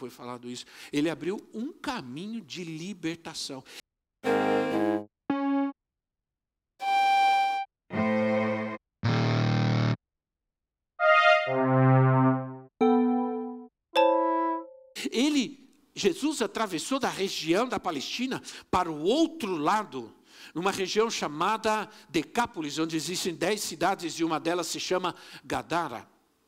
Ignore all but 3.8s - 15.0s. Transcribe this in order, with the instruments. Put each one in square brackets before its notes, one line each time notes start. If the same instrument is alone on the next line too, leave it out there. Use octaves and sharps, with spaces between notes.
[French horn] G#2 [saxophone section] D#3 A#3 C4 [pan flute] A#4
[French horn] G#2 [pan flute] E4
[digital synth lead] C#4
[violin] G5
[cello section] A2 C5
[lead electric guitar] A#2 D#3
[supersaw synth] D#5 F5
C3
[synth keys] B3 A4 G5
[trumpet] E4 [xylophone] C5 C#5 A5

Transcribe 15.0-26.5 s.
Ele, Jesus atravessou da região da Palestina para o outro lado, numa região chamada Decápolis, onde existem dez cidades e uma delas se chama Gadara.